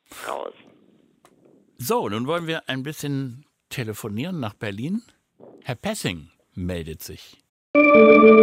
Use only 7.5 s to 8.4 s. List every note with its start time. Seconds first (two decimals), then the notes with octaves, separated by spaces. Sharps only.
7.75 D4 D6
7.95 A3
8.15 A3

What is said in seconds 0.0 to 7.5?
raus. So, nun wollen wir ein bisschen telefonieren nach Berlin. Herr Pessing meldet sich.